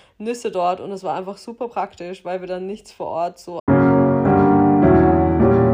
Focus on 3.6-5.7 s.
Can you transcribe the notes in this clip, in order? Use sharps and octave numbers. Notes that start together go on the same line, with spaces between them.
F#2 C#3 F#3 A#3 C#4
G2 D3 G3 A#3
E2 B2 F#3 C#4 E4
A#2 G3 C#4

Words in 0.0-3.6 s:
Nüsse dort und es war einfach super praktisch, weil wir dann nichts vor Ort so